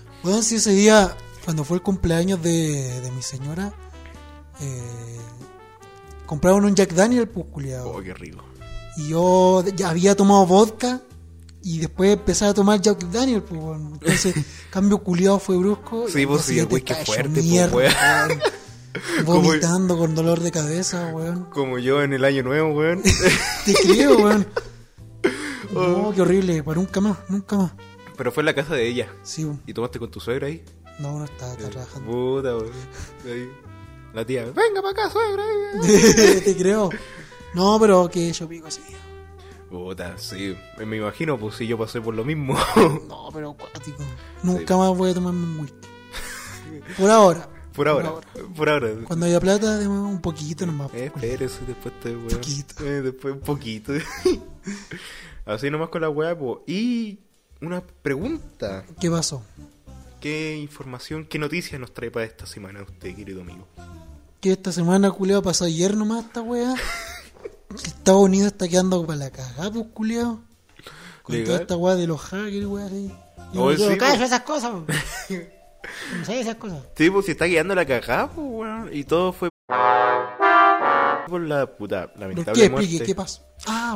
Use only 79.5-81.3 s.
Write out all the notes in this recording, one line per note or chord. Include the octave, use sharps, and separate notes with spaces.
G#2 B2
E4 F4 G4
B2 D3 G3 A#3 C#4